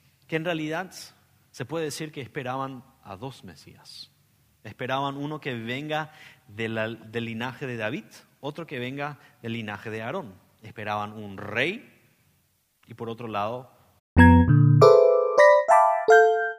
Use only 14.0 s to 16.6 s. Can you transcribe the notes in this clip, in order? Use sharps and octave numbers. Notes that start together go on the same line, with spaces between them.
F2 F3 B3 A#5 G#6
A#2 D3
G#4 A4 B4 C5 E5 D6
C5 D5 B5 A#6 B6
E5 F5 G5 A5 B5 D6
A4 F5 G6